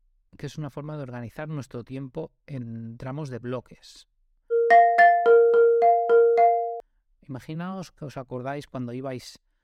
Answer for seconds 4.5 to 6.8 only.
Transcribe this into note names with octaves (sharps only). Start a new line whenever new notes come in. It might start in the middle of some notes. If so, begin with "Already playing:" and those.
Already playing: A#4
F5 A#6
F5 A6
A#4
A#4
F5
A#4
F5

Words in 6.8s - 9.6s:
Imaginaos que os acordáis cuando ibais